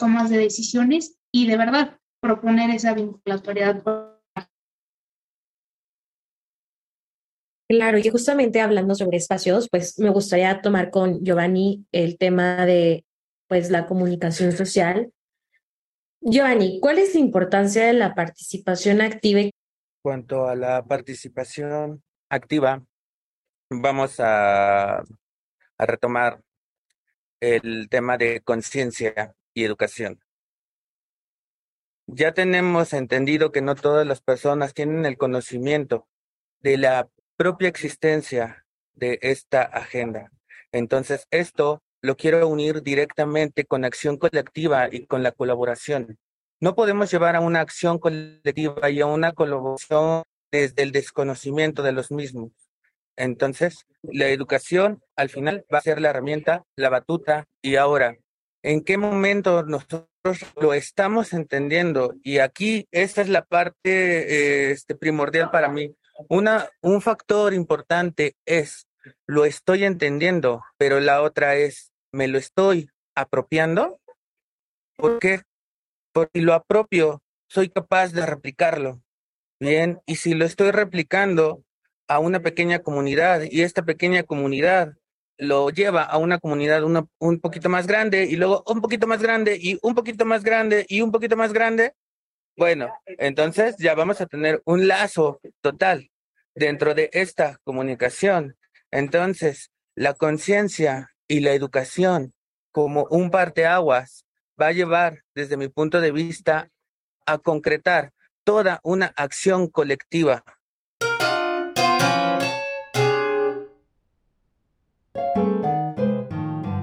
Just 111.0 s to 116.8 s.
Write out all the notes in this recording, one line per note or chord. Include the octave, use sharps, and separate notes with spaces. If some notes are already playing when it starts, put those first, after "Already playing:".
A#4
D4 F4 D#5 F#5
B3 F4 C5
E3 F3 C#4 B4
C#5 A5
C3 D4 G#4 C#5
C#5 F5
G3 A3 C4 G#4 A4 B4
D#3 D5 F#5
C3 G#3 B4 C5
A2 D#3 F3
G2 D3 F3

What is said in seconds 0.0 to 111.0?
tomas de decisiones y de verdad proponer esa vinculatoriedad. Claro, y justamente hablando sobre espacios, pues me gustaría tomar con Giovanni el tema de pues la comunicación social. Giovanni, ¿cuál es la importancia de la participación activa? En cuanto a la participación activa, vamos a a retomar el tema de conciencia y educación. Ya tenemos entendido que no todas las personas tienen el conocimiento de la propia existencia de esta agenda. Entonces, esto lo quiero unir directamente con acción colectiva y con la colaboración. No podemos llevar a una acción colectiva y a una colaboración desde el desconocimiento de los mismos. Entonces, la educación al final va a ser la herramienta, la batuta. Y ahora, ¿en qué momento nosotros lo estamos entendiendo? Y aquí esta es la parte este, primordial para mí. Una, un factor importante es, lo estoy entendiendo, pero la otra es, ¿me lo estoy apropiando? ¿Por qué? Porque lo apropio, soy capaz de replicarlo. Bien, y si lo estoy replicando, a una pequeña comunidad y esta pequeña comunidad lo lleva a una comunidad un poquito más grande y luego un poquito más grande y un poquito más grande y un poquito más grande, bueno, entonces ya vamos a tener un lazo total dentro de esta comunicación. Entonces, la conciencia y la educación como un parteaguas va a llevar, desde mi punto de vista, a concretar toda una acción colectiva